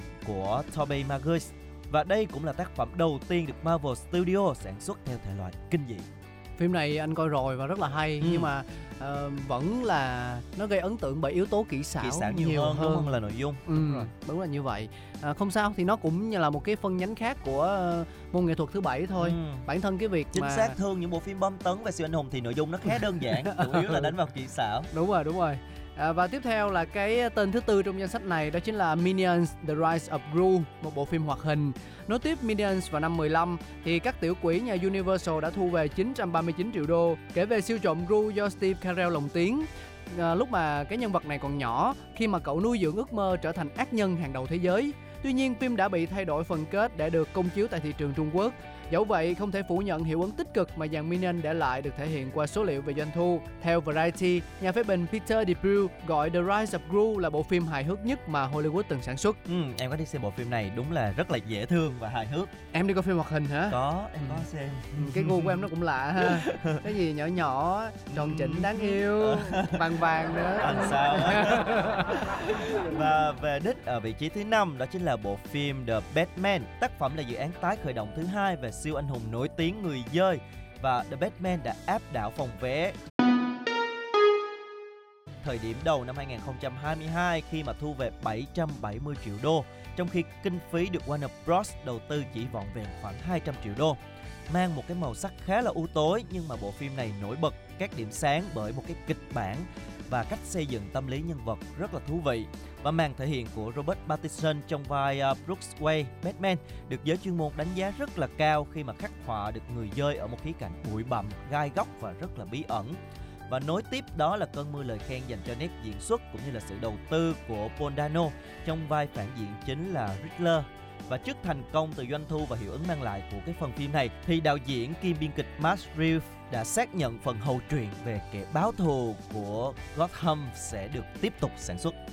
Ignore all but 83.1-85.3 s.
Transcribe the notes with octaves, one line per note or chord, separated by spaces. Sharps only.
B3
A#4
G#4